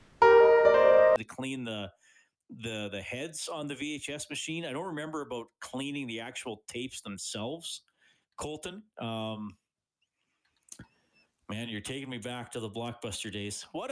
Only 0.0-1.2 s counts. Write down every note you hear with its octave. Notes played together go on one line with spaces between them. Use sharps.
G4 A#4
D#5
D#5
D5
C5 D#5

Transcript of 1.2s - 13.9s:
to clean the the the heads on the VHS machine. I don't remember about cleaning the actual tapes themselves. Colton, um, man, you're taking me back to the blockbuster days. What